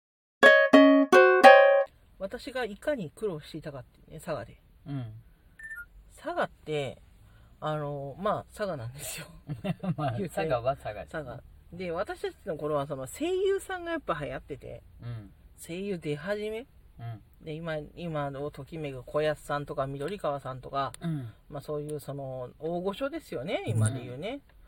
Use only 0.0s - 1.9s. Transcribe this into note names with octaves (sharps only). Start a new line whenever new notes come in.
C#5 D#5
C#4 D#5
F#4 C5
C5 C#5 D#5 G5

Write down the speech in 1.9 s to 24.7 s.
私がいかに苦労していたかっていうね、佐賀で。うん。佐賀って、あの、まあ、佐賀なんですよ。まあ佐賀は佐賀佐賀。で、私たちの頃は、その声優さんがやっぱ流行ってて、うん。声優出始め。ううん。で今今をときめく小安さんとか緑川さんとか、うん。まあ、そういうその大御所ですよね今で言うね、